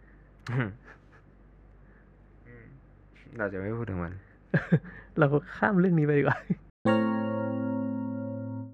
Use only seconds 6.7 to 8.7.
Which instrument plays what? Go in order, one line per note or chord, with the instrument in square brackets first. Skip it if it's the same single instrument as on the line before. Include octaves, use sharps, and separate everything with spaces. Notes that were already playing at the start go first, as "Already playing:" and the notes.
[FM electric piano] A2 C4 C#5 A#5 F6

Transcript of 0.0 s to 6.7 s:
อืมเราจะไม่พูดถึงมันเราก็ข้ามเรื่องนี้ไปดีกว่า